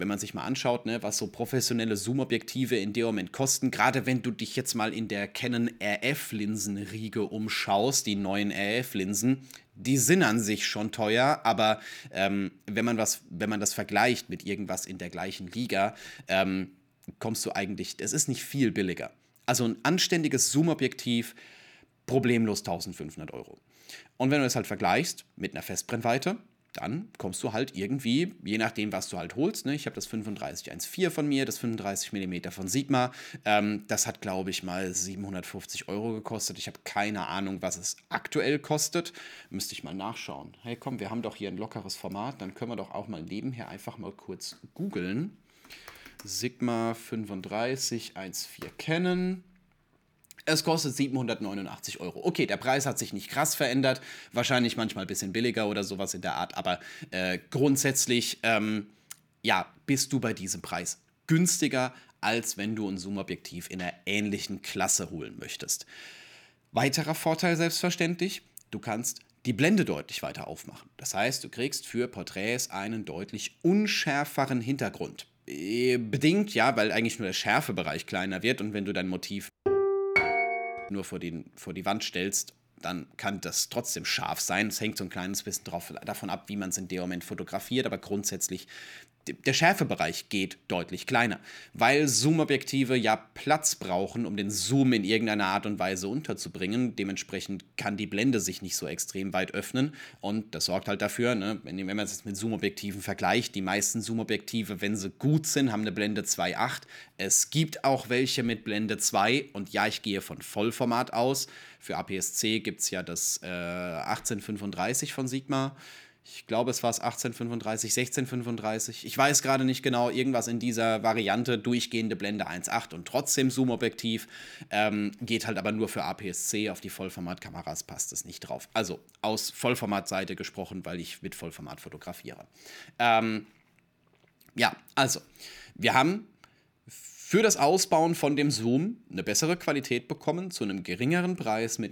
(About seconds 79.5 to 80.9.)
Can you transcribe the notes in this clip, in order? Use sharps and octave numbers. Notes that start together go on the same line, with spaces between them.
G4
A#3 F#4 C#7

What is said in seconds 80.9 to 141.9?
nur vor, den, vor die Wand stellst, dann kann das trotzdem scharf sein. Es hängt so ein kleines bisschen drauf, davon ab, wie man es in dem Moment fotografiert, aber grundsätzlich der Schärfebereich geht deutlich kleiner, weil Zoom-Objektive ja Platz brauchen, um den Zoom in irgendeiner Art und Weise unterzubringen. Dementsprechend kann die Blende sich nicht so extrem weit öffnen und das sorgt halt dafür, ne, wenn, man es mit Zoom-Objektiven vergleicht, die meisten Zoom-Objektive, wenn sie gut sind, haben eine Blende 2.8. Es gibt auch welche mit Blende 2 und ja, ich gehe von Vollformat aus. Für APS-C gibt es ja das äh, 1835 von Sigma Ich glaube, es war es 1835, 1635. Ich weiß gerade nicht genau, irgendwas in dieser Variante, durchgehende Blende 1.8 und trotzdem Zoom-Objektiv. Ähm, geht halt aber nur für APS-C. Auf die Vollformatkameras passt es nicht drauf. Also aus Vollformatseite gesprochen, weil ich mit Vollformat fotografiere. Ähm, ja, also, wir haben für das Ausbauen von dem Zoom eine bessere Qualität bekommen zu einem geringeren Preis mit